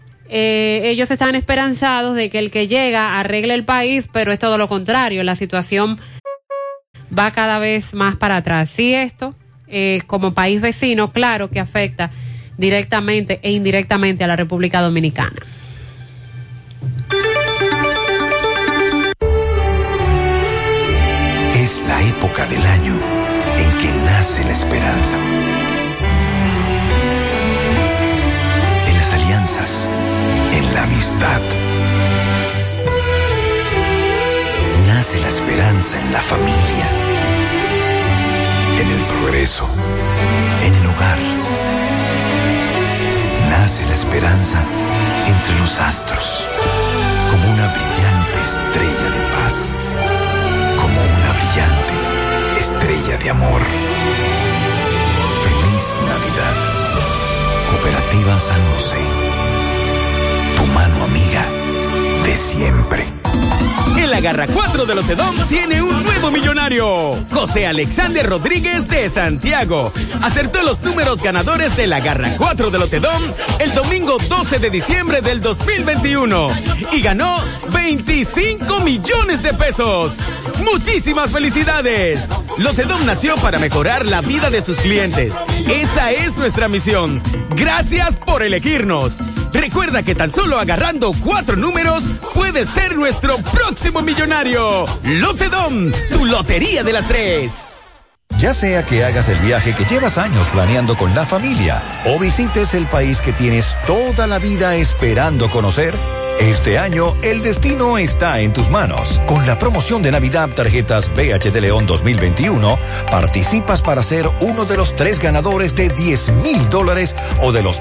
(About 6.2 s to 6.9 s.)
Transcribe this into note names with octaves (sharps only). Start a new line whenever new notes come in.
C#5
C#5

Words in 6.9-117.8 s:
va cada vez más para atrás. Si esto, eh, como país vecino, claro que afecta directamente e indirectamente a la República Dominicana. Es la época del año en que nace la esperanza. En las alianzas, en la amistad. Nace la esperanza en la familia, en el progreso, en el hogar. Nace la esperanza entre los astros, como una brillante estrella de paz, como una brillante estrella de amor. Feliz Navidad. Cooperativa San José. Tu mano amiga de siempre. En la garra 4 de Lotedom tiene un nuevo millonario. José Alexander Rodríguez de Santiago. Acertó los números ganadores de la garra 4 de Lotedom el domingo 12 de diciembre del 2021 y ganó 25 millones de pesos. Muchísimas felicidades. Lotedom nació para mejorar la vida de sus clientes. Esa es nuestra misión. Gracias por elegirnos. Recuerda que tan solo agarrando cuatro números puedes ser nuestro próximo millonario. Lotedom, tu lotería de las tres. Ya sea que hagas el viaje que llevas años planeando con la familia o visites el país que tienes toda la vida esperando conocer, este año el destino está en tus manos. Con la promoción de Navidad Tarjetas BH de León 2021, participas para ser uno de los tres ganadores de 10 mil dólares o de los